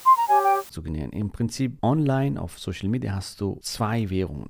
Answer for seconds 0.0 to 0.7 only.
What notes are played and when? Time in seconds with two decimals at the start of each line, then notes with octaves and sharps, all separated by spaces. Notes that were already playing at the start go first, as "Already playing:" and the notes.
0.05 C6
0.16 A#5
0.27 G4 C#5 G#5
0.43 G5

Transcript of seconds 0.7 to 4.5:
zu generieren. Im Prinzip online auf Social Media hast du zwei Währungen.